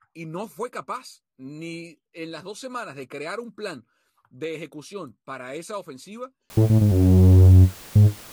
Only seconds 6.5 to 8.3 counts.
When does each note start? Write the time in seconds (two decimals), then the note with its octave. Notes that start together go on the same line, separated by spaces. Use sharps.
6.57 A2
6.70 A2
6.81 G#2
6.91 F#2
7.95 G#2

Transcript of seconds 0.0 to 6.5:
no fue capaz ni en las dos semanas de crear un plan de ejecución para esa ofensiva,